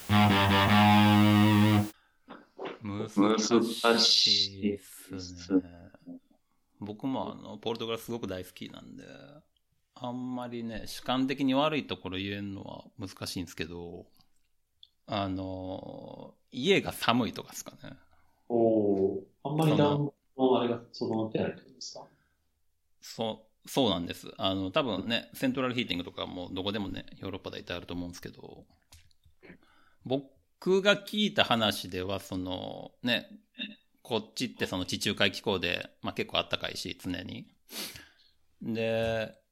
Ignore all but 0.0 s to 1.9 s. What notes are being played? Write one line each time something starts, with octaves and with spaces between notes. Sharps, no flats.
G#2
G2
G2
G#2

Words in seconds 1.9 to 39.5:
難しいっすね。僕もあの、ポルトガルすごく大好きなんで、あんまりね、主観的に悪いところ言えるのは難しいんですけど、あの、家が寒いとかですかね。おおあんまり暖房のあれが整ってないってことですか？そう、そうなんです。あの、多分ね、セントラルヒーティングとかもどこでもね、ヨーロッパ大体あると思うんですけど、僕が聞いた話では、その、ね、こっちってその地中海気候で、まあ結構暖かいし、常に。で、